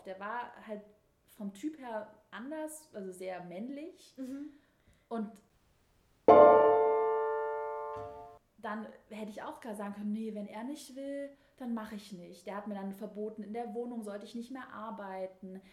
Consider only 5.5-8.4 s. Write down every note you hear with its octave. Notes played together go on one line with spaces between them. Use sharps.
A4 D5 F5 C6